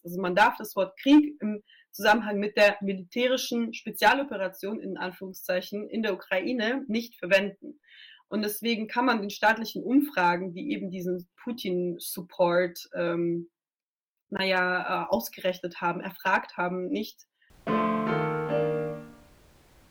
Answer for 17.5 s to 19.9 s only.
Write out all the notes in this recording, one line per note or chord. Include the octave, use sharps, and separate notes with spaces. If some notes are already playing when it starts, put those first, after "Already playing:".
D3 F3 A3
D#3 A#3 F4 A4
D#3 A#3 D4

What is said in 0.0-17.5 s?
Also man darf das Wort Krieg im Zusammenhang mit der militärischen Spezialoperation in Anführungszeichen in der Ukraine nicht verwenden. Und deswegen kann man den staatlichen Umfragen, die eben diesen Putin-Support, ähm, naja, äh, ausgerechnet haben, erfragt haben, nicht